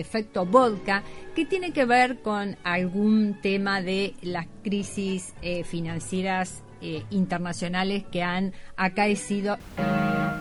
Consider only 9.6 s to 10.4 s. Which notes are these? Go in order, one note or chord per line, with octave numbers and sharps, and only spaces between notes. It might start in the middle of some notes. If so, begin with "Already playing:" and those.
D#3 F#3 G#3 C#5 F5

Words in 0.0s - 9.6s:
efecto vodka, que tiene que ver con algún tema de las crisis eh, financieras eh, internacionales que han acaecido